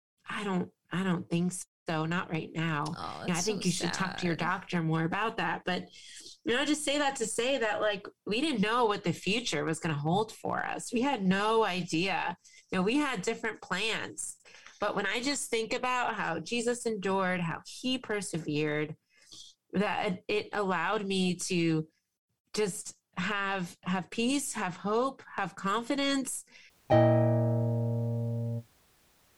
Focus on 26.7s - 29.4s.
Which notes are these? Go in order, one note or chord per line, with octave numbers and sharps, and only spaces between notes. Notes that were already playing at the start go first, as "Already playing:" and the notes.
A#2 E4 D#5 G5 G#5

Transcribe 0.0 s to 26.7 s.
I don't I don't think so, not right now. oh, Yeah, I think so you should talk to your doctor more about that. But you know, just say that to say that like we didn't know what the future was going to hold for us. We had no idea. You know, we had different plans. But when I just think about how Jesus endured, how he persevered, that it allowed me to just have have peace, have hope, have confidence